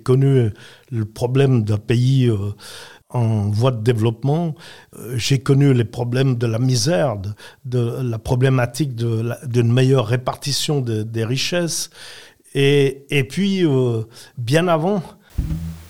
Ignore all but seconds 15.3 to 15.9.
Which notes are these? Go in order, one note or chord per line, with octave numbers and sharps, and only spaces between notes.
C3
D#3
E2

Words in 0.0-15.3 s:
connu le problème d'un pays euh, en voie de développement. Euh, j'ai connu les problèmes de la misère, de, de la problématique d'une meilleure répartition de, des richesses. Et, et puis, euh, bien avant,